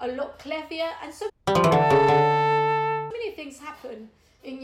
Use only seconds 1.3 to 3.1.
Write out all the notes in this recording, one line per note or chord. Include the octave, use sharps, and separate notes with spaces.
G3
F3
E3
D3 A4
C#3
D3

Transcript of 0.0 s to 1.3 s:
a lot cleverer and so